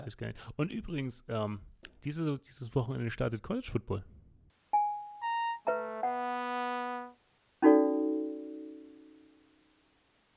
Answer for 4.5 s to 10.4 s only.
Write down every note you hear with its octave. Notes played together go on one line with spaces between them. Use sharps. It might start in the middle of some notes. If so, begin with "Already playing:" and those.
G#5
A#5
A3 B4 E5 A#5
B3 F#5
C#4 D#4 F#4 A4 D5